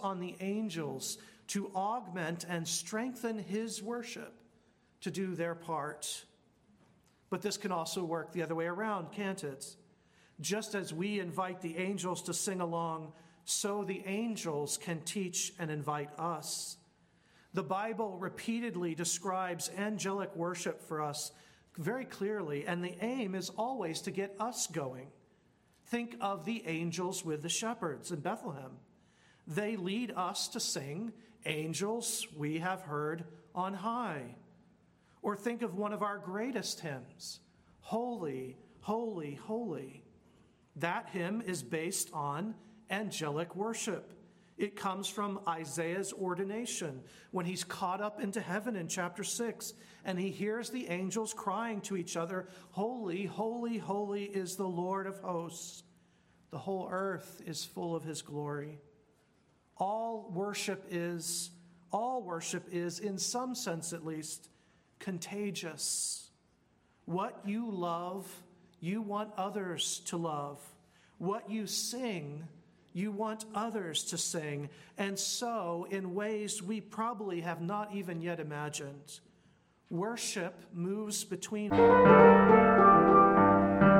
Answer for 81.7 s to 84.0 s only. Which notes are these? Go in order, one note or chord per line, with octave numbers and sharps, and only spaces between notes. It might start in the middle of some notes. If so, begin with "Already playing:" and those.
Already playing: G2
A#4
B4
G3 A4
A#4
A#3 A4
G4
E3
G4
G2
G3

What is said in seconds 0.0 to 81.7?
on the angels to augment and strengthen his worship to do their part. But this can also work the other way around, can't it? Just as we invite the angels to sing along, so the angels can teach and invite us. The Bible repeatedly describes angelic worship for us very clearly, and the aim is always to get us going. Think of the angels with the shepherds in Bethlehem. They lead us to sing, Angels we have heard on high. Or think of one of our greatest hymns, Holy, Holy, Holy. That hymn is based on angelic worship. It comes from Isaiah's ordination when he's caught up into heaven in chapter 6 and he hears the angels crying to each other, Holy, holy, holy is the Lord of hosts. The whole earth is full of his glory. All worship is, all worship is, in some sense at least, contagious. What you love, you want others to love. What you sing, you want others to sing, and so in ways we probably have not even yet imagined. Worship moves between